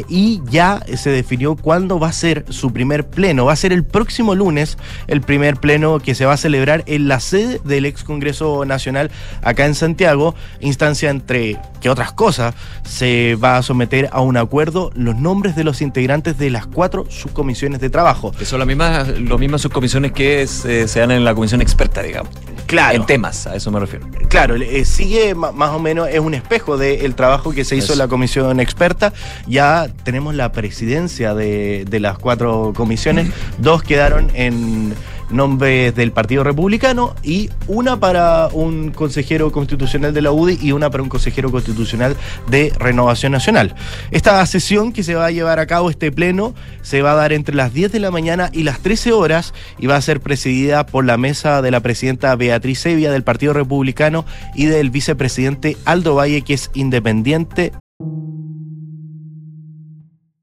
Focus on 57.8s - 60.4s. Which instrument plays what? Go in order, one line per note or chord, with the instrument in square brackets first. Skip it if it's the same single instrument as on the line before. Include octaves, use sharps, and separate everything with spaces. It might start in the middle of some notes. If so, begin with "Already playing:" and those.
[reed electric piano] D#3 E3